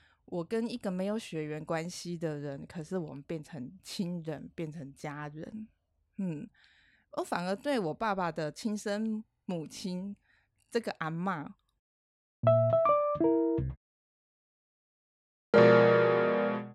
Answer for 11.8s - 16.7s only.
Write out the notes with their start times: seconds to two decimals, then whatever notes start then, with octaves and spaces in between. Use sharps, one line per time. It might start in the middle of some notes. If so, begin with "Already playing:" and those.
12.43 A#2 E5
12.73 E5
12.85 D5 D6
13.21 E4 A#4
13.58 C2
15.54 B2 F3 G#3 A#4 D5